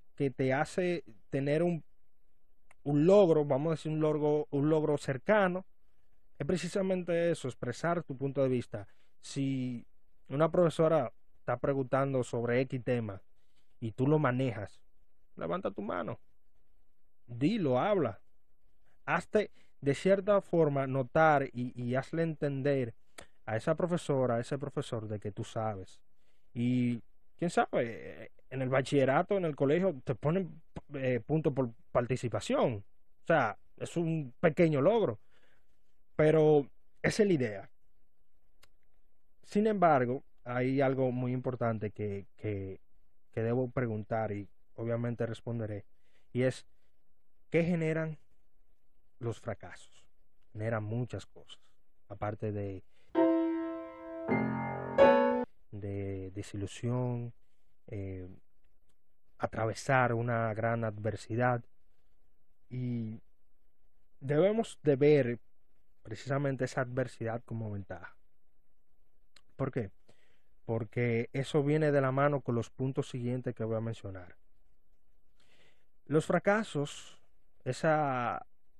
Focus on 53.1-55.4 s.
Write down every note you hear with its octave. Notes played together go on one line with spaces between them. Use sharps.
E4 C5 A#5
F1 C7
B3 A4 B4 C#5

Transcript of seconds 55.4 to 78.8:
de desilusión, eh, atravesar una gran adversidad y debemos de ver precisamente esa adversidad como ventaja. ¿Por qué? Porque eso viene de la mano con los puntos siguientes que voy a mencionar. Los fracasos, esa